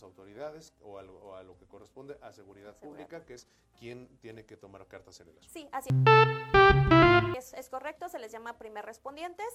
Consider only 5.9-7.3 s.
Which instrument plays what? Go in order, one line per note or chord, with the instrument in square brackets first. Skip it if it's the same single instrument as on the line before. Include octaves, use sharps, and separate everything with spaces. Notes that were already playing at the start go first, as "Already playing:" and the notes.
Already playing: [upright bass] C3
[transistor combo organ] A4
[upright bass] B2 [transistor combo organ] G4
[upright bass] C#3
[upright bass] C3 [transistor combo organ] E4
[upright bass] A2 [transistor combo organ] F4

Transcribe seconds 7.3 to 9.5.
es, es correcto, se les llama primer respondientes